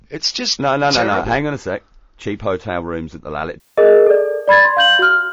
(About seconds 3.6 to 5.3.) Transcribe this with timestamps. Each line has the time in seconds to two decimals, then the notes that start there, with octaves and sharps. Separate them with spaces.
3.77 G#4 A#4 D#5
4.06 A4 D5
4.48 D5 B5 G#6 A6
4.65 C6
4.77 F5 G6 F#7
4.99 F#4 F6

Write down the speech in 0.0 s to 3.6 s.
It's just No, no, no, no. Hang on a sec. Cheap hotel rooms at the Lalit.